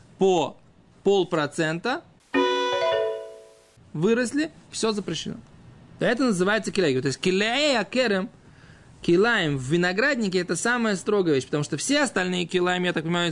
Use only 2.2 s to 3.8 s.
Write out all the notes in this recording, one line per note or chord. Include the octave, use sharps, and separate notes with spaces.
C#4 F#4 B4
C#5
E5
A4 C#5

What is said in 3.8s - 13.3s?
выросли, все запрещено. Это называется килей. То есть килей акерем, килаем в винограднике это самая строгая вещь, потому что все остальные килаем, я так понимаю,